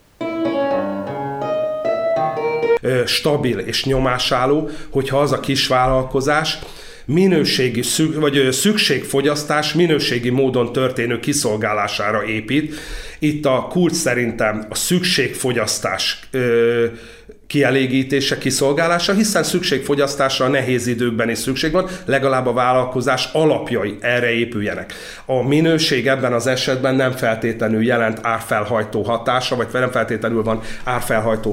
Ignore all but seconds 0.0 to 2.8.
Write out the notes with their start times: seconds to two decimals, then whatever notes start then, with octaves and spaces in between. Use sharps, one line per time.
0.21 E4
0.45 C#4
0.71 G2
1.07 C#3
1.41 D#5
1.85 E5
2.16 D#3
2.37 A#4
2.62 A#4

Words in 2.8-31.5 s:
stabil és nyomásálló, hogyha az a kisvállalkozás minőségi vagy szükségfogyasztás minőségi módon történő kiszolgálására épít. Itt a kulcs szerintem a szükségfogyasztás kielégítése, kiszolgálása, hiszen szükségfogyasztásra a nehéz időkben is szükség van, legalább a vállalkozás alapjai erre épüljenek. A minőség ebben az esetben nem feltétlenül jelent árfelhajtó hatása, vagy nem feltétlenül van árfelhajtó